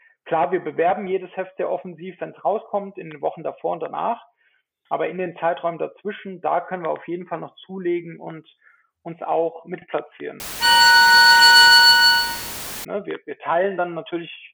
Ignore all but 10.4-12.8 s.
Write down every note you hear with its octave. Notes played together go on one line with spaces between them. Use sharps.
A#5 F#6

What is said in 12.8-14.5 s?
Ne? Wir, wir teilen dann natürlich